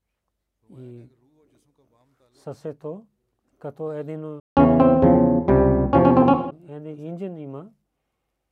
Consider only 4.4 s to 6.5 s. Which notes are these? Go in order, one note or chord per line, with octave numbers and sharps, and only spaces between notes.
E2 C#3 E3 C#4
C4
E2 C#3 F3
C#2 C3 G3
E2 C3 F3 C#4
C#4
C4
C#4